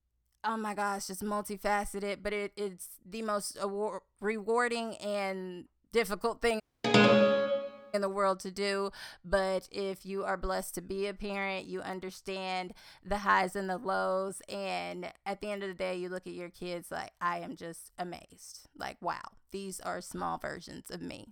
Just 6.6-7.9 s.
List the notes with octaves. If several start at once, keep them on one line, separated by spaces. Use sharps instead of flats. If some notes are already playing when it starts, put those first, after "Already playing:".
G#4
G#3
C#4